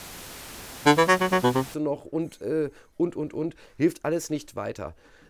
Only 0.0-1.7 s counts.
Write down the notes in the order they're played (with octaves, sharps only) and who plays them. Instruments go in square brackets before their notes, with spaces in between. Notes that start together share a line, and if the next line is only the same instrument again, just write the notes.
[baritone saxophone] D3
E3
F#3
F#3
F#3
B2
C3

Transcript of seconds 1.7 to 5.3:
du noch und, äh, und, und, und, hilft alles nicht weiter.